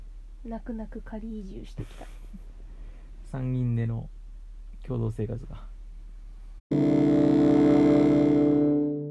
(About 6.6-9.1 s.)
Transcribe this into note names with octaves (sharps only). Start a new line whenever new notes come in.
C2 D3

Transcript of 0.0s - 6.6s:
泣く泣く仮移住してきた。3人での 共同生活が